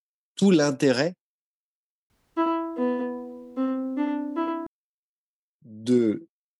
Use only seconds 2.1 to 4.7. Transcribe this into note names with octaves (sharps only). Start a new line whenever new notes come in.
E4
B3
C4
D4
E4